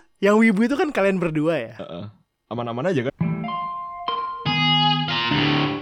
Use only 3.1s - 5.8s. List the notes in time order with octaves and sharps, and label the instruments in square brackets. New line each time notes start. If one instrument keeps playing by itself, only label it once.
[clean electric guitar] E3 G3 A3
F5 C6
A#4 C6
[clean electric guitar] D#3 B3 [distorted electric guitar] G#4
[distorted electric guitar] F4 A#5
[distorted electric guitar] D2 A2 [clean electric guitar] D4 G4